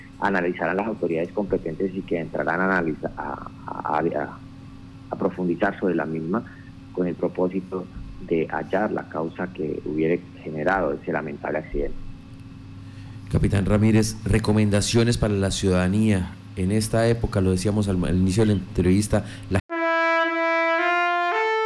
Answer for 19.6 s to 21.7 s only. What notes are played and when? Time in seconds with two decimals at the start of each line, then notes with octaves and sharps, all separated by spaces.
19.72 E4
20.25 E4
20.79 F4
21.32 A4